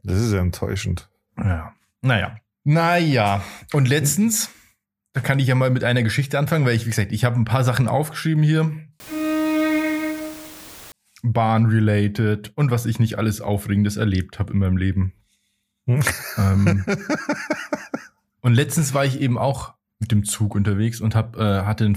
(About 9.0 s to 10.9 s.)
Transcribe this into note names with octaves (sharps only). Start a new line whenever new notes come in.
D#4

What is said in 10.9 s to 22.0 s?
Bahn-related und was ich nicht alles Aufregendes erlebt habe in meinem Leben. ähm, und letztens war ich eben auch mit dem Zug unterwegs und hab, äh, hatte einen